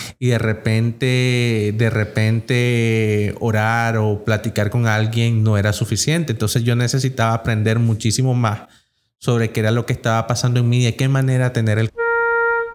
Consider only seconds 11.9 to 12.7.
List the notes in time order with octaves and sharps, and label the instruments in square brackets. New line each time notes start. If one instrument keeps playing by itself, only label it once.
[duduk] A#4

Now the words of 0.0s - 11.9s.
y de repente, de repente orar o platicar con alguien no era suficiente. Entonces yo necesitaba aprender muchísimo más sobre qué era lo que estaba pasando en mí y de qué manera tener el